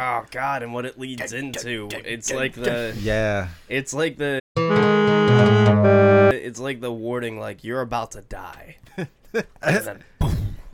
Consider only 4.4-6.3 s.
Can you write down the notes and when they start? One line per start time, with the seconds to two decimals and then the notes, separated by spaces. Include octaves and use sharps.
4.57 E3
4.70 G#3
4.76 D3
4.83 D#3
5.07 D#3
5.28 B2
5.39 G#2
5.46 A2
5.66 G#2
5.84 G3